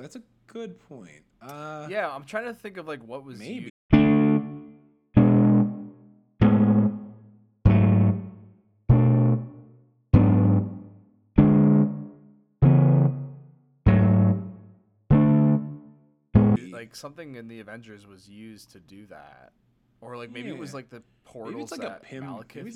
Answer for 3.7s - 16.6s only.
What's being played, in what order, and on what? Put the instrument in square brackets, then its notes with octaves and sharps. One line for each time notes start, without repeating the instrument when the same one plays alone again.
[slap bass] D3 A3 D4
B2 G#3 B3 D4
A2 G#3 B3
G#2 F#3 A3
B2 A3 D4
G#2 F#3 B3 D4
D3 G#3 D4
C#3 E3 B3
G#2 F#3 A3
D3 A3 D4
A2 G#3 B3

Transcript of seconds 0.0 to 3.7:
That's a good point. Uh, Yeah, I'm trying to think of like what was Maybe.